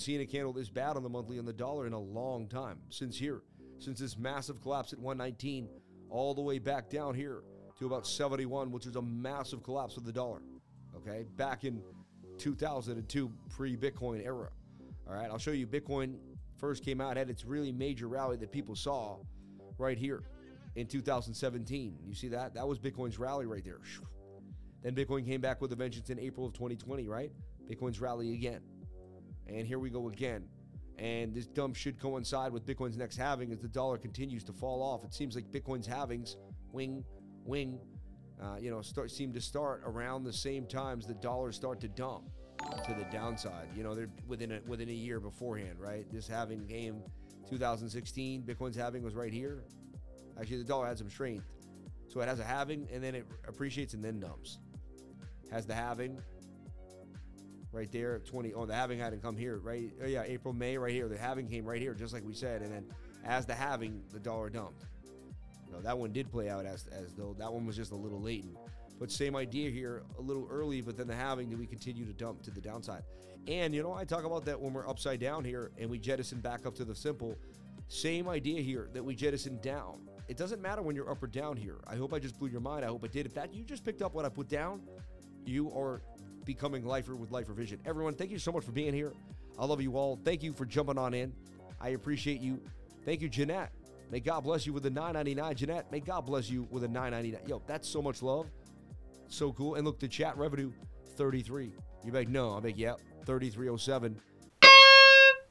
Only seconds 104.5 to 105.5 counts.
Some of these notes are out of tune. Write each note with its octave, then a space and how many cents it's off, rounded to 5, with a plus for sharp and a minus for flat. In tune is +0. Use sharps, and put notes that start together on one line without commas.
C#5 -45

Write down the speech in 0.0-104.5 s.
seen a candle this bad on the monthly on the dollar in a long time since here, since this massive collapse at 119, all the way back down here to about 71, which is a massive collapse of the dollar. Okay, back in 2002 pre-Bitcoin era. All right, I'll show you Bitcoin first came out, had its really major rally that people saw right here in 2017. You see that? That was Bitcoin's rally right there. Then Bitcoin came back with a vengeance in April of 2020, right? Bitcoin's rally again. And here we go again. And this dump should coincide with Bitcoin's next halving as the dollar continues to fall off. It seems like Bitcoin's halvings, wing, wing, uh, you know, start seem to start around the same times the dollars start to dump to the downside. You know, they're within a, within a year beforehand, right? This halving game, 2016. Bitcoin's halving was right here. Actually, the dollar had some strength, so it has a halving and then it appreciates and then dumps. Has the halving right there, 20. Oh, the having hadn't come here, right? Oh yeah, April, May, right here. The having came right here, just like we said, and then as the having, the dollar dumped. No, that one did play out as as though that one was just a little latent. But same idea here, a little early, but then the halving, do we continue to dump to the downside? And you know, I talk about that when we're upside down here and we jettison back up to the simple. Same idea here that we jettison down. It doesn't matter when you're up or down here. I hope I just blew your mind. I hope I did. If that you just picked up what I put down, you are becoming lifer with lifer vision. Everyone, thank you so much for being here. I love you all. Thank you for jumping on in. I appreciate you. Thank you, Jeanette. May God bless you with a 999. Jeanette, may God bless you with a 999. Yo, that's so much love. So cool. And look, the chat revenue, 33. You're like, no. I'm like, yep, 3307.